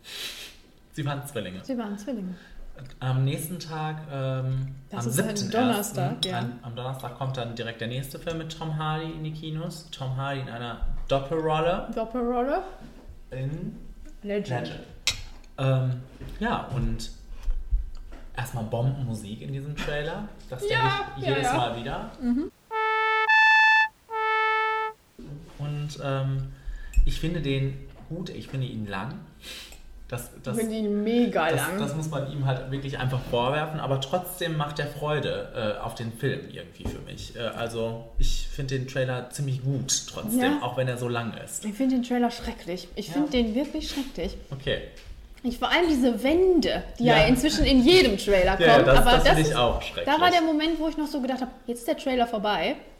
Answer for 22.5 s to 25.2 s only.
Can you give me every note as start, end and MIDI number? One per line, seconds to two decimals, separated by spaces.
22.72 23.23 69
23.28 23.84 81
24.12 24.88 69